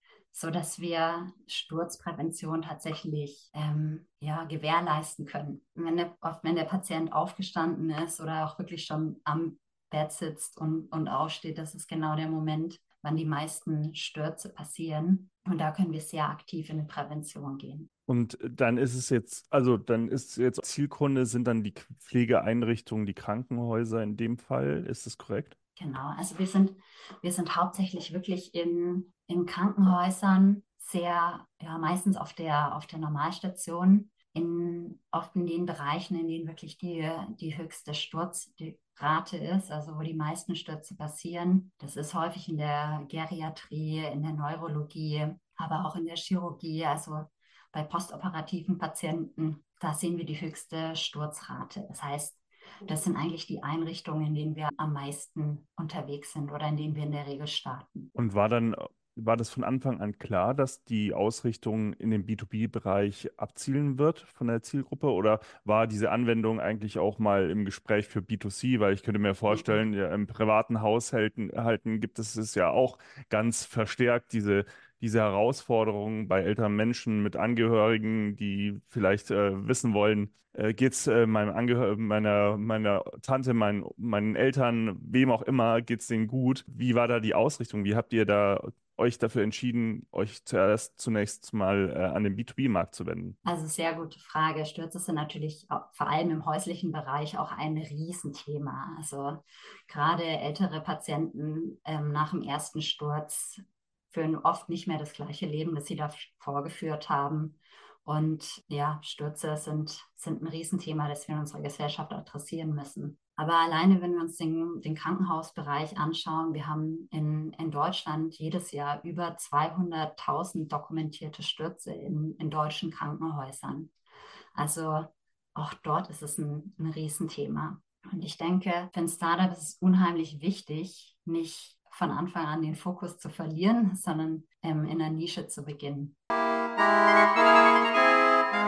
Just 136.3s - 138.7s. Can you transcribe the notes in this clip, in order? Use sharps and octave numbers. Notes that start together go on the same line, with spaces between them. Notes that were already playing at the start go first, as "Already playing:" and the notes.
Already playing: A#3 E4 G4
G#3 E4 G4 A#5
C6
C#6
A#3 E4 G#4 E6
F6
E6
C#6
C6
A#5
C4 E4 G#4 G#5
G#3 F5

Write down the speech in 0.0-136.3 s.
so dass wir Sturzprävention tatsächlich ähm, ja, gewährleisten können. Wenn der, oft, wenn der Patient aufgestanden ist oder auch wirklich schon am Bett sitzt und, und aufsteht, das ist genau der Moment, wann die meisten Stürze passieren. Und da können wir sehr aktiv in die Prävention gehen. Und dann ist es jetzt, also dann ist jetzt Zielkunde sind dann die Pflegeeinrichtungen, die Krankenhäuser in dem Fall. Ist das korrekt? Genau, also wir sind, wir sind hauptsächlich wirklich in, in Krankenhäusern, sehr, ja, meistens auf der, auf der Normalstation, in, oft in den Bereichen, in denen wirklich die, die höchste Sturzrate ist, also wo die meisten Stürze passieren. Das ist häufig in der Geriatrie, in der Neurologie, aber auch in der Chirurgie, also bei postoperativen Patienten. Da sehen wir die höchste Sturzrate. Das heißt, das sind eigentlich die Einrichtungen, in denen wir am meisten unterwegs sind oder in denen wir in der Regel starten. Und war dann war das von Anfang an klar, dass die Ausrichtung in den B2B-Bereich abzielen wird von der Zielgruppe? Oder war diese Anwendung eigentlich auch mal im Gespräch für B2C? Weil ich könnte mir vorstellen, ja, im privaten Haushalten gibt es es ja auch ganz verstärkt, diese, diese Herausforderungen bei älteren Menschen mit Angehörigen, die vielleicht äh, wissen wollen, äh, geht's äh, meinem Angehör meiner, meiner Tante, mein, meinen Eltern, wem auch immer, geht's denen gut? Wie war da die Ausrichtung? Wie habt ihr da euch dafür entschieden, euch zuerst zunächst mal äh, an den B2B-Markt zu wenden? Also sehr gute Frage. Stürze sind natürlich vor allem im häuslichen Bereich auch ein Riesenthema. Also gerade ältere Patienten ähm, nach dem ersten Sturz führen oft nicht mehr das gleiche Leben, das sie da vorgeführt haben. Und ja, Stürze sind, sind ein Riesenthema, das wir in unserer Gesellschaft adressieren müssen. Aber alleine, wenn wir uns den, den Krankenhausbereich anschauen, wir haben in, in Deutschland jedes Jahr über 200.000 dokumentierte Stürze in, in deutschen Krankenhäusern. Also auch dort ist es ein, ein Riesenthema. Und ich denke, für ein Startup ist es unheimlich wichtig, nicht von Anfang an den Fokus zu verlieren, sondern ähm, in der Nische zu beginnen.